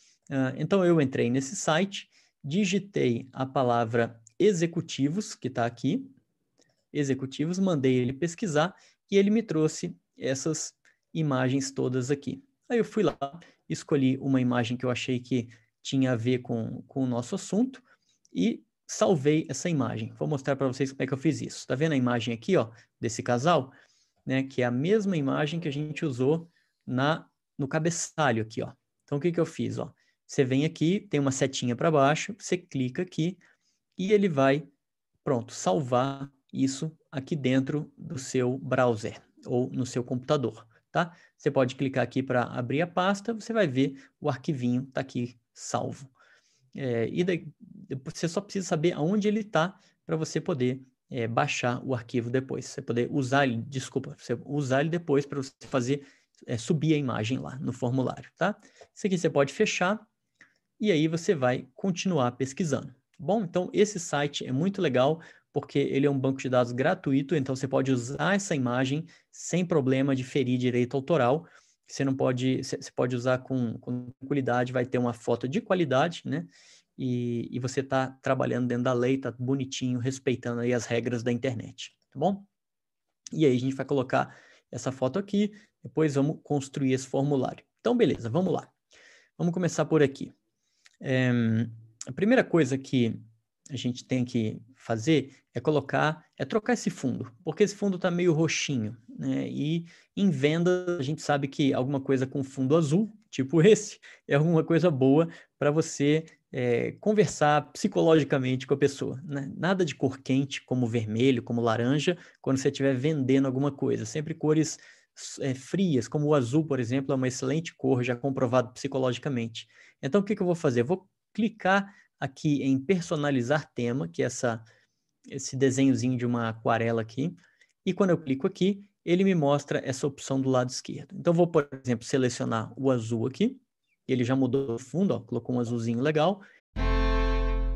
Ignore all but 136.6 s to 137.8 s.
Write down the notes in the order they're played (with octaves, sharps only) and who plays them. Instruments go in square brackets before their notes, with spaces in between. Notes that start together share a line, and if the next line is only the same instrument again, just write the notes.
[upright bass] F1 [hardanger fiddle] A3 C4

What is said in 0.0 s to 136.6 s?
Uh, então eu entrei nesse site, digitei a palavra executivos, que está aqui, executivos, mandei ele pesquisar e ele me trouxe essas imagens todas aqui. Aí eu fui lá, escolhi uma imagem que eu achei que tinha a ver com, com o nosso assunto e salvei essa imagem. Vou mostrar para vocês como é que eu fiz isso. Está vendo a imagem aqui, ó, desse casal? Né, que é a mesma imagem que a gente usou na no cabeçalho aqui, ó. Então, o que, que eu fiz? Ó? Você vem aqui, tem uma setinha para baixo, você clica aqui e ele vai, pronto, salvar isso aqui dentro do seu browser ou no seu computador, tá? Você pode clicar aqui para abrir a pasta, você vai ver o arquivinho está aqui salvo. É, e daí, você só precisa saber aonde ele está para você poder é, baixar o arquivo depois. Você poder usar ele, desculpa, você usar ele depois para você fazer é, subir a imagem lá no formulário, tá? Isso aqui você pode fechar e aí você vai continuar pesquisando. Bom, então esse site é muito legal porque ele é um banco de dados gratuito, então você pode usar essa imagem sem problema de ferir direito autoral. Você não pode, você pode usar com, com tranquilidade, vai ter uma foto de qualidade, né? E, e você está trabalhando dentro da lei, está bonitinho, respeitando aí as regras da internet, tá bom? E aí a gente vai colocar essa foto aqui, depois vamos construir esse formulário. Então, beleza, vamos lá. Vamos começar por aqui. É, a primeira coisa que a gente tem que fazer é colocar, é trocar esse fundo, porque esse fundo está meio roxinho, né? E em venda a gente sabe que alguma coisa com fundo azul, tipo esse, é alguma coisa boa para você é, conversar psicologicamente com a pessoa. Né? Nada de cor quente, como vermelho, como laranja, quando você estiver vendendo alguma coisa. Sempre cores é, frias, como o azul, por exemplo, é uma excelente cor, já comprovado psicologicamente. Então, o que, que eu vou fazer? Eu vou clicar aqui em personalizar tema, que é essa, esse desenhozinho de uma aquarela aqui, e quando eu clico aqui, ele me mostra essa opção do lado esquerdo. Então, vou, por exemplo, selecionar o azul aqui, ele já mudou o fundo, ó, colocou um azulzinho legal,